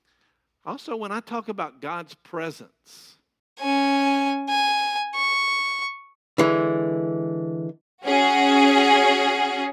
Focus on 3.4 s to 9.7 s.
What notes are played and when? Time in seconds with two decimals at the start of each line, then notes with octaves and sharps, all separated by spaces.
3.59 C#4 G#5
4.49 G#5
5.15 C#6
6.38 D3 E3 G#3
8.04 C#4 F#4 G#4